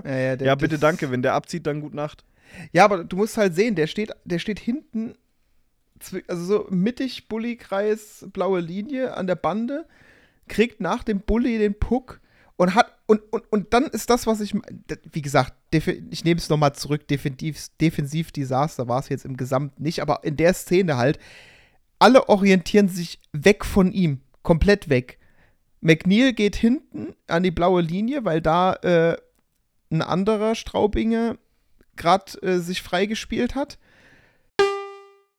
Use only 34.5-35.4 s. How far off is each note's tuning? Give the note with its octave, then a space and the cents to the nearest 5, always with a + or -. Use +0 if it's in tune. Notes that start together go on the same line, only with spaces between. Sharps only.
G4 +25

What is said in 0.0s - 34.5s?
Ja, ja, der- ja, bitte danke. Wenn der abzieht, dann gut Nacht. Ja, aber du musst halt sehen, der steht, der steht hinten, also so mittig Bulli-Kreis, blaue Linie an der Bande, kriegt nach dem Bulli den Puck und hat, und, und, und dann ist das, was ich, wie gesagt, ich nehme es nochmal zurück, defensiv, defensiv Desaster war es jetzt im Gesamt nicht, aber in der Szene halt, alle orientieren sich weg von ihm, komplett weg. McNeil geht hinten an die blaue Linie, weil da äh, ein anderer Straubinger gerade äh, sich freigespielt hat.